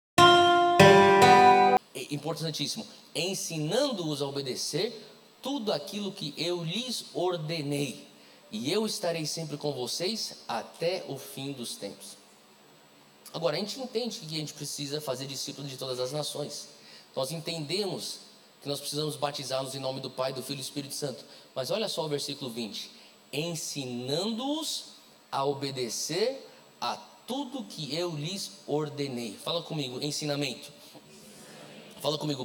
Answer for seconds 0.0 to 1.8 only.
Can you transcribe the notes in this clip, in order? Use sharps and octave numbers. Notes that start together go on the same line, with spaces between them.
F4
G3
B3